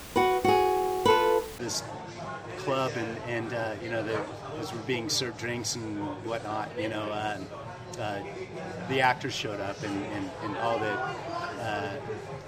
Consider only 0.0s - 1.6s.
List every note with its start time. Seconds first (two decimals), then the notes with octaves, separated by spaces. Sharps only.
0.16 F#4 B4
0.44 F#4 G#4
1.05 F4 A4 B4